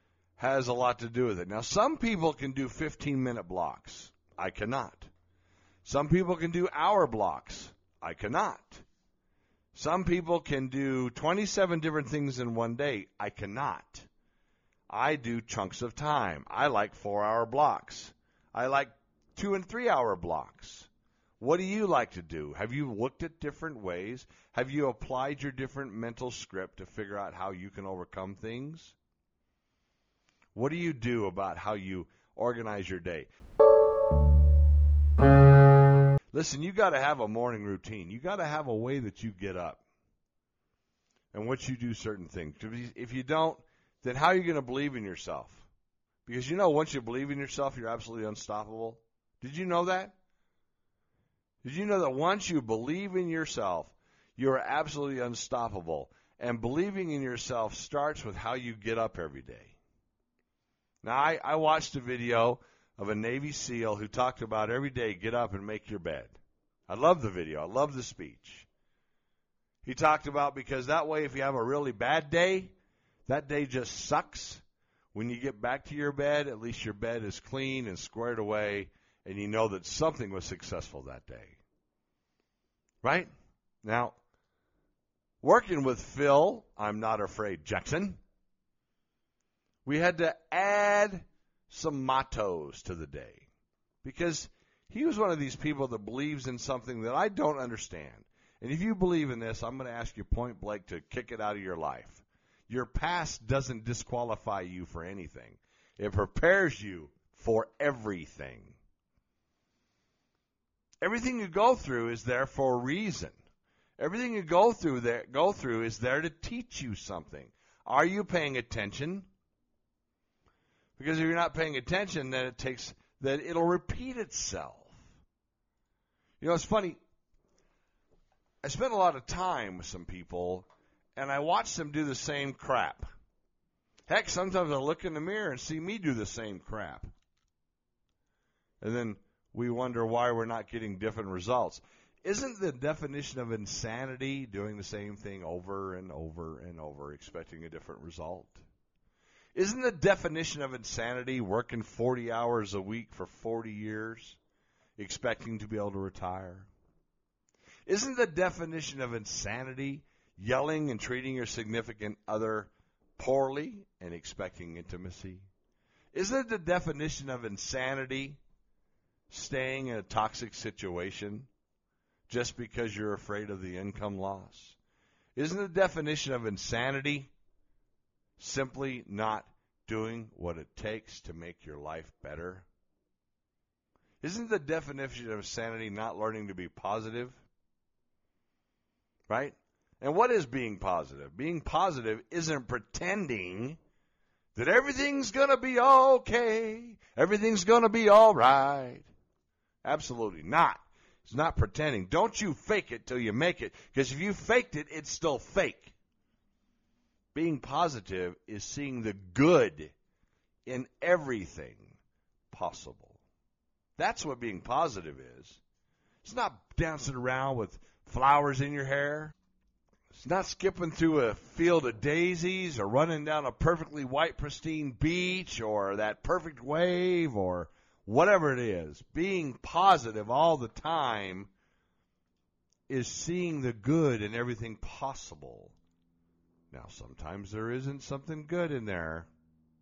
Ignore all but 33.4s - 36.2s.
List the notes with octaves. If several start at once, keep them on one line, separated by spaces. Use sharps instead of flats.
A4 C#5 D5
D2
C#3